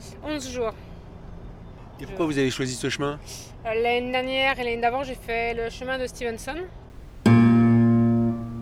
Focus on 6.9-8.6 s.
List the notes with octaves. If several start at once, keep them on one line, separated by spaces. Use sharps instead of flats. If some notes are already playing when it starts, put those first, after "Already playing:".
A#2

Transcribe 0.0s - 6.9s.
11 jours. Et pourquoi vous avez choisi ce chemin? Euh, L'année dernière et l'année d'avant, j'ai fait le chemin de Stevenson.